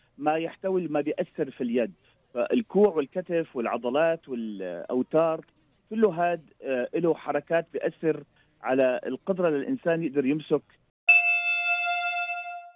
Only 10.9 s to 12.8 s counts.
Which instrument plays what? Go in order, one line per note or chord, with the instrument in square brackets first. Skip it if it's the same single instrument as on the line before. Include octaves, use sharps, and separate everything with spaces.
[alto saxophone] F5 [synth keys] E7